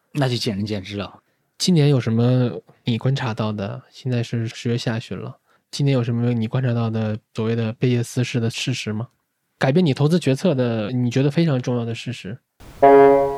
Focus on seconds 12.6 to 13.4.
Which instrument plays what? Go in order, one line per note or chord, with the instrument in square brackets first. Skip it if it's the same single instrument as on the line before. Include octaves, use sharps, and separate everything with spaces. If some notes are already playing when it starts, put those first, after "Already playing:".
[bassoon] C#3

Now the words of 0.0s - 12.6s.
那就见仁见智了。今年有什么你观察到的？现在是十月下旬了，今年有什么你观察到的所谓的贝叶斯式的事实吗？改变你投资决策的，你觉得非常重要的事实？